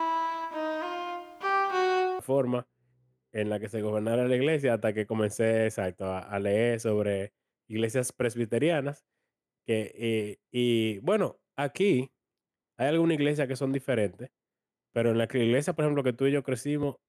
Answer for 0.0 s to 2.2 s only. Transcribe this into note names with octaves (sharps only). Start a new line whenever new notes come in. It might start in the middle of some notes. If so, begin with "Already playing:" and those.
Already playing: E4
D#4
F4
G4
F#4